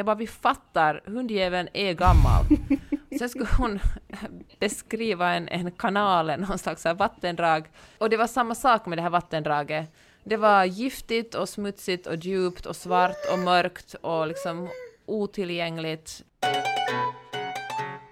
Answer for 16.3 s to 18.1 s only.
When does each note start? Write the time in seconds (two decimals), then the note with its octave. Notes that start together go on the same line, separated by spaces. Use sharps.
16.42 C#3 E3 A3 C#4 F#5
16.54 F#5
16.65 G5
16.76 F#5
16.88 B2 A3 C#4 B4
17.33 C#3 F#3 F#5
17.56 G5
17.70 A5
17.78 C#3 F#3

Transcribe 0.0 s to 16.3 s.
Jag bara, vi fattar, hundjäveln är gammal. Sen skulle hon beskriva en, en kanal, någon slags vattendrag. Och det var samma sak med det här vattendraget. Det var giftigt och smutsigt och djupt och svart och mörkt och liksom otillgängligt.